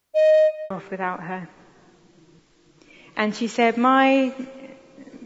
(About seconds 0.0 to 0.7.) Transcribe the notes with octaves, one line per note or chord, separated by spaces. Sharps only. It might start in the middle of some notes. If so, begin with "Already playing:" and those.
D#5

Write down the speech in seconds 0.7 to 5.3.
off without her. And she said, my